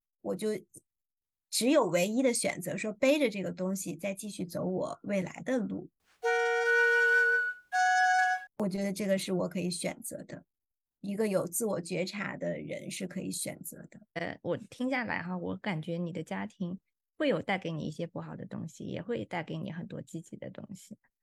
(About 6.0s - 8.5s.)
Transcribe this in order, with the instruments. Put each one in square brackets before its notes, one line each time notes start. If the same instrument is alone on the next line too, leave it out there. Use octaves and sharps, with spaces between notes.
[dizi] A#4 [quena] F#5
[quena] F#6
[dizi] F#5 [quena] G#6
[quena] G#6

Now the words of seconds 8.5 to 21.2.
我觉得这个是我可以选择的，一个有自我觉察的人是可以选择的。呃，我听下来哈，我感觉你的家庭会有带给你一些不好的东西，也会带给你很多积极的东西。